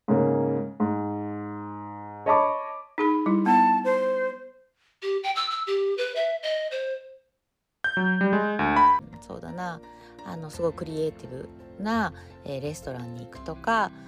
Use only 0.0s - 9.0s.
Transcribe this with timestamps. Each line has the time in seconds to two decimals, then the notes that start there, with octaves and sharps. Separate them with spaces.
0.08 G#2 C#3 A#3
0.80 G#2
2.26 C#5 D#5 A5 B5 C#6 D6
2.98 D#4 G#4 B5
3.26 G3 E4
3.46 B3 A5
3.85 C5
5.02 G4
5.23 G5
5.36 E6
5.50 E6
5.67 G4
5.98 B4
6.16 E5
6.43 D#5
6.71 C5
7.84 G6
7.97 F#3
8.21 G3
8.33 G#3
8.59 D2
8.76 B5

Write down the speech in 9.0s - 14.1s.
そうだな。あのすごいクリエイティブな、えー、レストランに行くとか